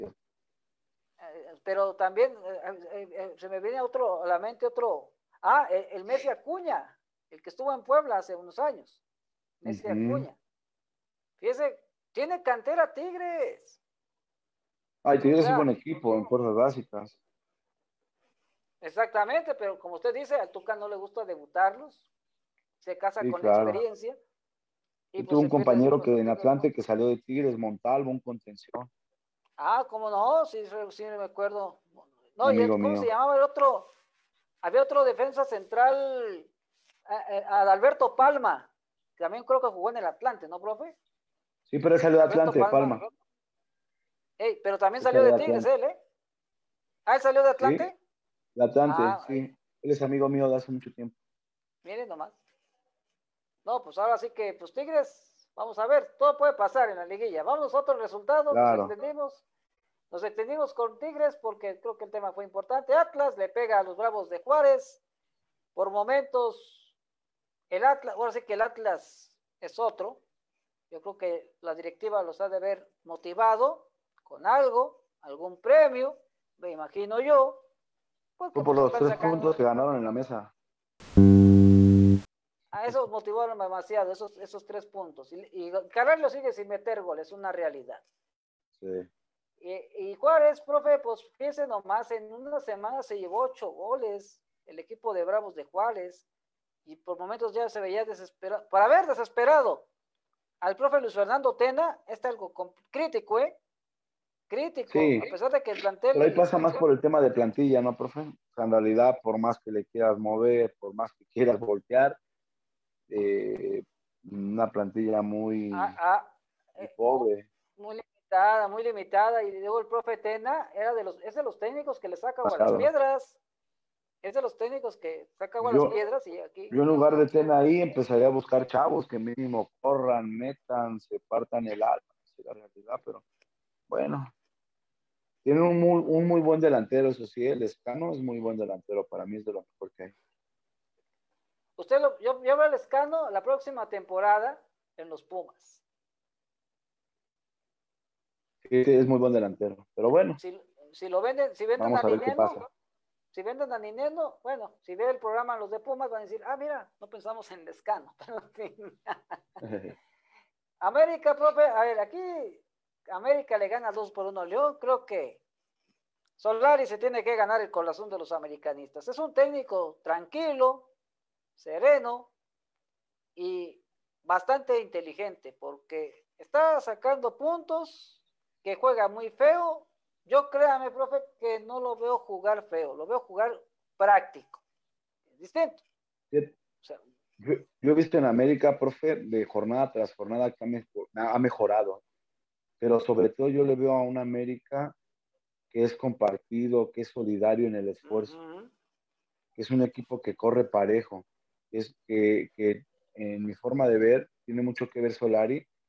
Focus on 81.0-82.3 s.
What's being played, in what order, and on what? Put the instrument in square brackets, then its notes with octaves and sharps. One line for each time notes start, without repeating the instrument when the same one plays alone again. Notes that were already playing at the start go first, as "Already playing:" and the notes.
[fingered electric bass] G2